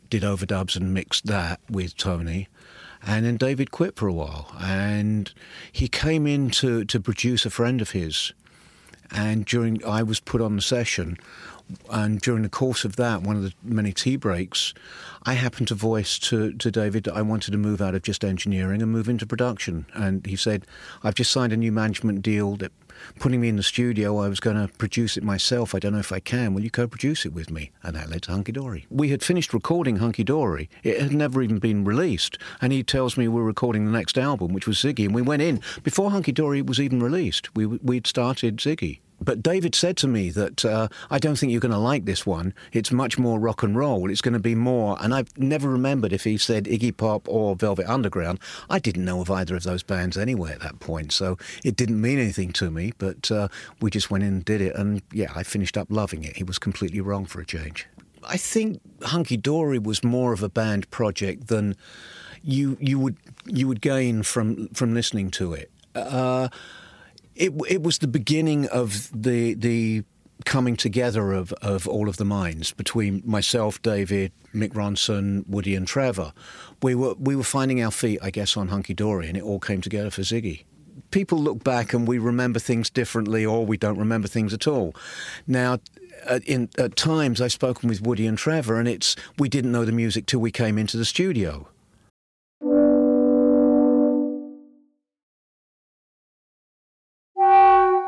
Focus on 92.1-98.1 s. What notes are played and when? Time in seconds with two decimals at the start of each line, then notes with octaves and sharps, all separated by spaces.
92.64 B3 D4
97.37 F#4 G5